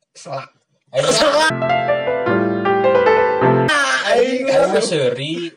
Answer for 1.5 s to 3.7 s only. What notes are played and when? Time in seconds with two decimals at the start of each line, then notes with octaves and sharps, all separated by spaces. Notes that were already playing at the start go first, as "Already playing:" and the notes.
Already playing: C3 F3 A3 E5
1.62 E5
1.69 F5
1.88 D5
2.07 B4
2.26 A2 G3 F4
2.65 G4
2.84 C5
2.95 B4
3.06 A4
3.17 B4
3.41 C3 F3 A3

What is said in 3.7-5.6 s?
aing aing mah seuri